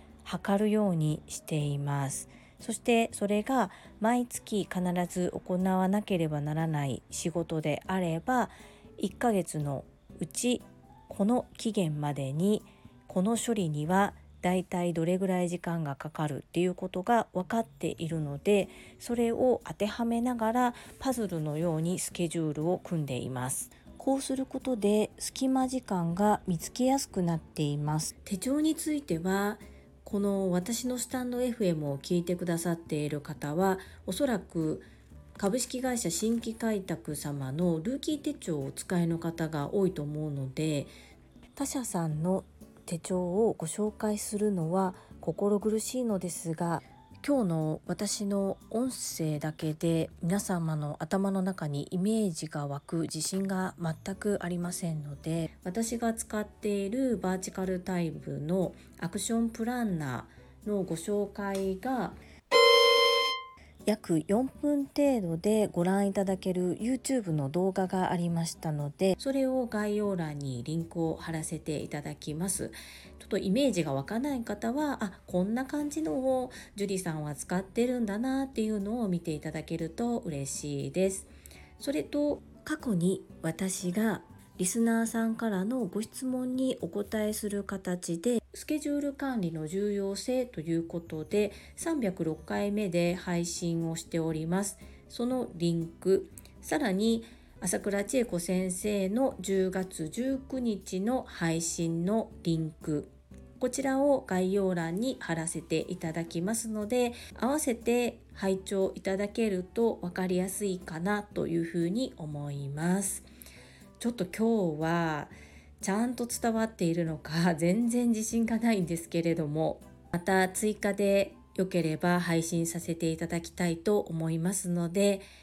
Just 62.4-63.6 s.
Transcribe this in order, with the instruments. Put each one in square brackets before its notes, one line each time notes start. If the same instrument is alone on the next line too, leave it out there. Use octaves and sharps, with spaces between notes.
[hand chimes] A#4 B4 C#5 [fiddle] C6